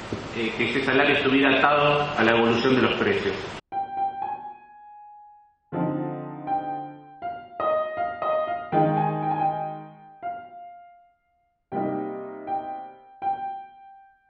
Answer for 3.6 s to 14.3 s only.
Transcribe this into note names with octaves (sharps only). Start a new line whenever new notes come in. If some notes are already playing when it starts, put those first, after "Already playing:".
G5
G5
G#5
D3 F3 C4 D#4
G5
F5
D#5
F5
D#5
F5
D#3 G#3 D#4 G5
G#5
G5
G#5
G5
F5
C3 G3 A#3 D#4 G5
G5
G5